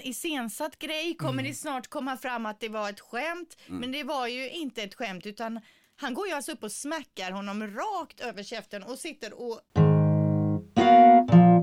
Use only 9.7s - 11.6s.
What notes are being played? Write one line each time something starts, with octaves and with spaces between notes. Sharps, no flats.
G#2 D#3
A#3 B3 F#4 G4 A#4 F5
A#2 F3